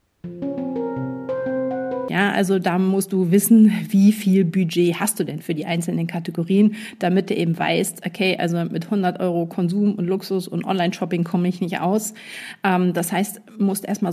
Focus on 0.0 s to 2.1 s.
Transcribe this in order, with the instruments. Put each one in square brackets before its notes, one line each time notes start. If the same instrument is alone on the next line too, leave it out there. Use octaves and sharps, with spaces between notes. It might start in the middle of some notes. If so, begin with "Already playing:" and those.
[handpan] F3
C#4
C4
A#4
C3
C5
C4
F#5
B4